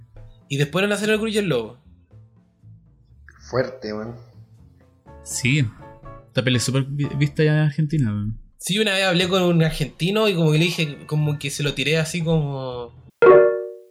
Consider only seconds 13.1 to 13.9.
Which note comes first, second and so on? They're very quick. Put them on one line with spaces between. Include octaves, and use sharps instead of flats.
A#4 F#4 D5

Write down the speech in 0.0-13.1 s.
y después era Nazareno Cruz y el Lobo. Fuerte, weón. Sí. Esta peli es súper vi- vista ya en Argentina. weón. Sí, una vez hablé con un argentino y como que le dije, como que se lo tiré así como,